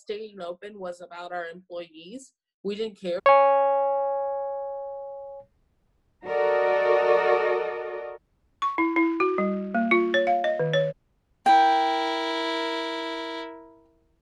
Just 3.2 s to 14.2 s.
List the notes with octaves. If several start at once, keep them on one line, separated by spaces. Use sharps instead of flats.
C#5 G#5
F#4 A4 A#4 D5 D#5
C#6
E4
E4
F#4
G3
A#3
F4
C#5
F5
D#5
D#3
C#5
E4 A#4 G5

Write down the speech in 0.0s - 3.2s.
staying open was about our employees. We didn't care